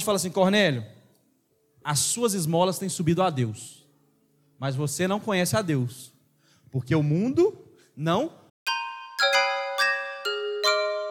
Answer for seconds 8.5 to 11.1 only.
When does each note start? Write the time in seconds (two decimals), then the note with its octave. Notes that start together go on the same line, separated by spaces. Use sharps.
8.67 A#5 C6 G6 D#7
9.19 C#5 G5 E6 F6 G#6
9.33 G5 B5 D#6 F#6 C7 D#7
9.78 D6 G6 G#6 A#6 E7
10.25 G#4 F6
10.64 D#5 C6 D6 F6 D7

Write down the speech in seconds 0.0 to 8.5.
e fala assim: Cornélio, as suas esmolas têm subido a Deus, mas você não conhece a Deus, porque o mundo não